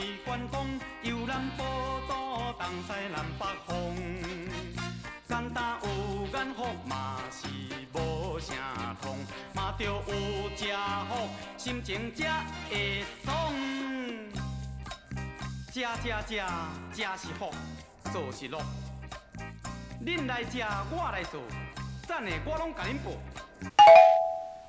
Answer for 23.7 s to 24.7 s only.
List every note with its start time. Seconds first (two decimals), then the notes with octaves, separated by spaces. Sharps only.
23.79 G#5
23.87 E5
23.96 F#5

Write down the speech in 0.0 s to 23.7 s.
观光，游览宝岛东西南北风。简单有眼福嘛是无啥通，嘛着有吃福，心情才会爽。吃吃吃，吃是福，做是乐。恁来食，我来做，赞的我拢甲恁报。